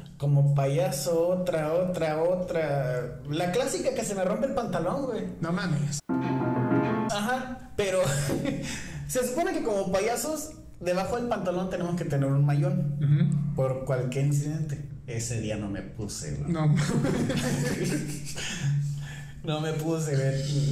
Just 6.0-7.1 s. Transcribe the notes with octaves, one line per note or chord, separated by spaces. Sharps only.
C3 F3
C3 F3
B2 F3
G#3
C#3 F3
A3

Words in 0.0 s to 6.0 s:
Como payaso, otra, otra, otra. La clásica que se me rompe el pantalón, güey. No mames.